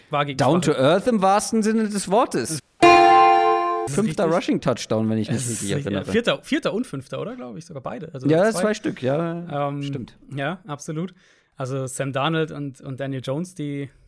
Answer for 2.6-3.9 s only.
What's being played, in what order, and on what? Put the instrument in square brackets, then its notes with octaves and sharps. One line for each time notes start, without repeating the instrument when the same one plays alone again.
[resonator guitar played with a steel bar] F4 [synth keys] A4 C6 [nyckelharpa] G5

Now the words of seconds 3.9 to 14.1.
Fünfter richtig. Rushing-Touchdown, wenn ich mich richtig erinnere. Vierter, vierter und fünfter, oder? Glaube ich, sogar beide. Also ja, zwei. zwei Stück, ja. Ähm, Stimmt. Ja, absolut. Also Sam Darnold und, und Daniel Jones, die,